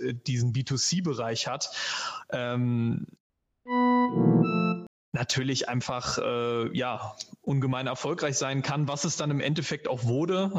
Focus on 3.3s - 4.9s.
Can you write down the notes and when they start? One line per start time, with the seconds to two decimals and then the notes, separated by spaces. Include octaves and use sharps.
3.68 B3 B5
4.10 B2 D#3 E3 F#3 A3 A#3
4.43 F3 A3 E6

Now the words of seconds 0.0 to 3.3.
äh, diesen B2C-Bereich hat, ähm,